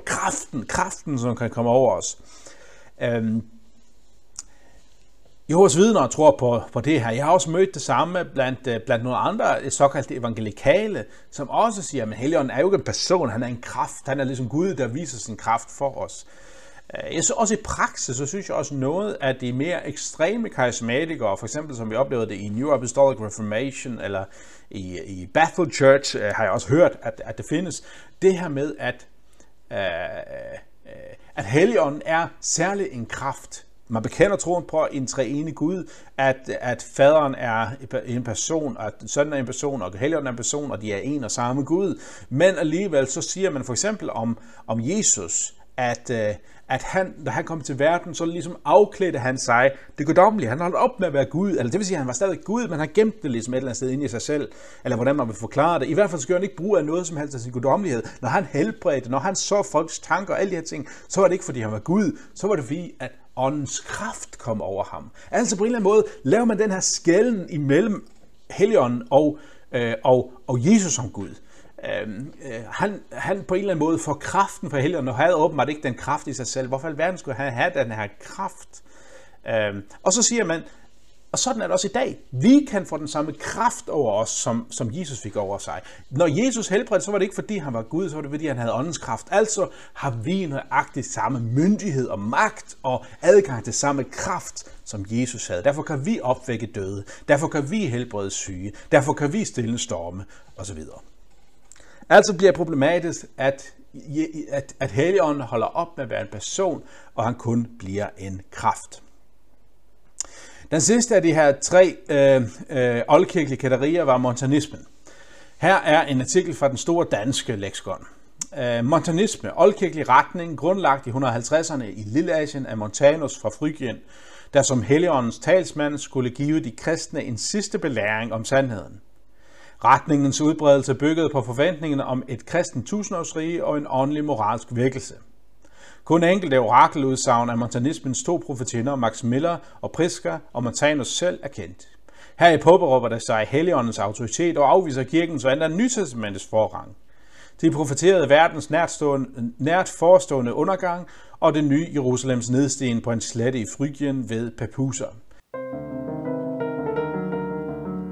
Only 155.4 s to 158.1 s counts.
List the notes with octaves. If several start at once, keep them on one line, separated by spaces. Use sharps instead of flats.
C3 C5
D2
C3
D#3
C3 B4
C3
D#3 A#4
D2
A4
D#3 A#4
F#3
D2 A#4
D#3
D2
F#3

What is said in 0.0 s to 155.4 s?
Kraften, kraften, som kan komme over os. Øhm, Jehovas vidner tror på, på det her. Jeg har også mødt det samme blandt, øh, blandt nogle andre såkaldte evangelikale, som også siger, at Helligånden er jo ikke en person, han er en kraft. Han er ligesom Gud, der viser sin kraft for os. Øh, jeg så også i praksis, så synes jeg også noget af de mere ekstreme karismatikere, for eksempel som vi oplevede det i New Apostolic Reformation, eller i, i Bethel Church, øh, har jeg også hørt, at, at det findes, det her med, at, uh, at Helligånden er særlig en kraft. Man bekender troen på en treenig Gud, at, at faderen er en person, at sønnen er en person, og Helligånden er en person, og de er en og samme Gud. Men alligevel så siger man for eksempel om, om Jesus, at, at han, da han kom til verden, så ligesom afklædte han sig det guddommelige. Han holdt op med at være Gud, eller det vil sige, at han var stadig Gud, men han gemte det ligesom et eller andet sted inde i sig selv, eller hvordan man vil forklare det. I hvert fald så han ikke brug af noget som helst af sin guddommelighed. Når han helbredte, når han så folks tanker og alle de her ting, så var det ikke fordi han var Gud, så var det fordi, at åndens kraft kom over ham. Altså på en eller anden måde laver man den her skælden imellem Helligånden og, øh, og, og Jesus som Gud. Øhm, øh, han, han på en eller anden måde får kraften fra Helligånden, og havde åbenbart ikke den kraft i sig selv. Hvorfor alverden skulle han have den her kraft? Øhm, og så siger man, og sådan er det også i dag. Vi kan få den samme kraft over os, som, som Jesus fik over sig. Når Jesus helbredte, så var det ikke fordi han var Gud, så var det fordi han havde åndens kraft. Altså har vi nøjagtigt samme myndighed og magt og adgang til samme kraft, som Jesus havde. Derfor kan vi opvække døde. Derfor kan vi helbrede syge. Derfor kan vi stille storme osv. Altså bliver problematisk, at, at, at Helligånden holder op med at være en person, og han kun bliver en kraft. Den sidste af de her tre øh, øh, oldkirkelige kategorier var montanismen. Her er en artikel fra den store danske leksikon. Øh, montanisme, oldkirkelig retning, grundlagt i 150'erne i Lilleasien af Montanus fra Frygien, der som Helligåndens talsmand skulle give de kristne en sidste belæring om sandheden. Retningens udbredelse byggede på forventningen om et kristent tusindårsrige og en åndelig moralsk vækkelse. Kun enkelte orakeludsagn af montanismens to profetinder, Max Miller og Priska og Montanus selv er kendt. Her i påberåber der sig Helligåndens autoritet og afviser kirkens og andre nytestamentets forrang. De profeterede verdens nært forestående undergang og det nye Jerusalems nedsten på en slette i Frygien ved Papuser.